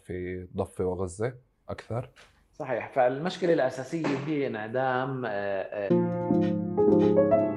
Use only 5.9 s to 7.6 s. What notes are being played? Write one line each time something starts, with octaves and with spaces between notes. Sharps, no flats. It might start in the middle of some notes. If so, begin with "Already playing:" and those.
Already playing: A#2 F3 F4
G#2 F3
G#4
G#2 F3 G4
G#4
C#5
E5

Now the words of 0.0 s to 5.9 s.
في ضفة وغزة أكثر؟ صحيح. فالمشكلة الأساسية هي انعدام